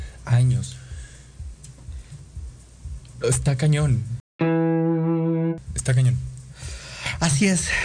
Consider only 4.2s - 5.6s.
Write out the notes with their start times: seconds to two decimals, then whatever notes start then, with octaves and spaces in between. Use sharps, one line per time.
4.41 E3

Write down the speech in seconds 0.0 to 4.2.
años. Está cañón,